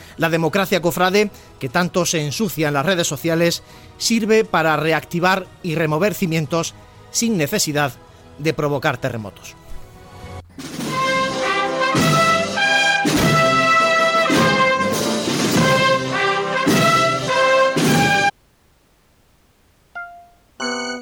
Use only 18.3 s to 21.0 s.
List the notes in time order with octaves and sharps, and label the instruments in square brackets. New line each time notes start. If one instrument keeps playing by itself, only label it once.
[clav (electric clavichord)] F5
[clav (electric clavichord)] C3 [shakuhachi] B3 [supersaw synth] F#6 C#7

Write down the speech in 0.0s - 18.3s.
la democracia cofrade, que tanto se ensucia en las redes sociales, sirve para reactivar y remover cimientos sin necesidad de provocar terremotos.